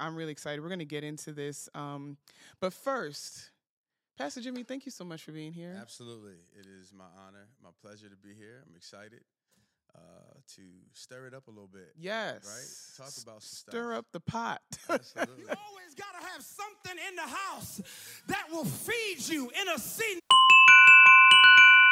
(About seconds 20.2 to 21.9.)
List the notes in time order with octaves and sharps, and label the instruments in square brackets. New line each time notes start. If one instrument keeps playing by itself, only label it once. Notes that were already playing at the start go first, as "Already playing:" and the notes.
[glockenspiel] C6 F#7
E7
F#6 D7
E7
C6 D7
F#7
F#6
D7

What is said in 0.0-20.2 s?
I'm really excited. We're going to get into this. Um, but first, Pastor Jimmy, thank you so much for being here. Absolutely. It is my honor, my pleasure to be here. I'm excited uh, to stir it up a little bit. Yes. Right? Talk about some Stir stuff. up the pot. Absolutely. always got to have something in the house that will feed you in a see